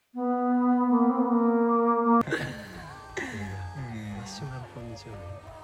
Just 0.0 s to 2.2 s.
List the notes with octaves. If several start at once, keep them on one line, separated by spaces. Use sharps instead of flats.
B3
A#3
C4
B3
A#3
A#3